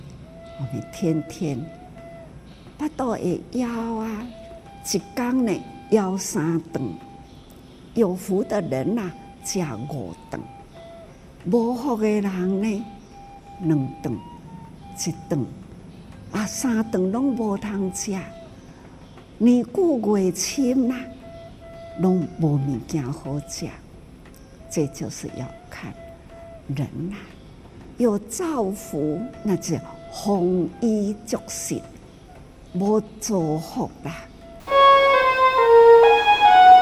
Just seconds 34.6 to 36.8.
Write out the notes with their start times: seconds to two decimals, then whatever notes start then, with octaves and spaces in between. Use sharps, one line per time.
34.69 C#5
35.13 C5
35.57 A#4
36.03 G#5
36.47 F#5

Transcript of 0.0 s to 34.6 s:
我们天天巴肚会枵啊，一工呢枵三顿。有福的人呐、啊，食五顿；无福的人呢，两顿、一顿啊，三顿拢无通食。年久月深呐。拢无物件好讲，这就是要看人呐、有造福，那就丰衣足食；无造福啦，